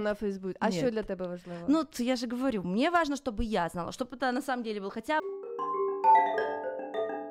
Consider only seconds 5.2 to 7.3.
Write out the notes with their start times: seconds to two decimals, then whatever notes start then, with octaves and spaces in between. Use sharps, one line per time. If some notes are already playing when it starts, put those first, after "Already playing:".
Already playing: G4
5.29 D4
5.43 A#4
5.59 D4 C6
5.74 G4
5.88 D4
6.04 C5 A5
6.15 F5
6.18 D4
6.26 E5
6.34 A4 D5
6.48 D4
6.64 C5
6.79 D4
6.94 A4 E5
7.09 D4